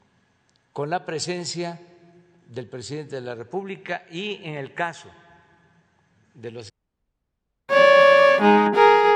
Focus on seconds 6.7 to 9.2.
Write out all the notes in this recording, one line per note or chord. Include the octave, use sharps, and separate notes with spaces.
C#5 D5
G#3 D#4
G#4 A#4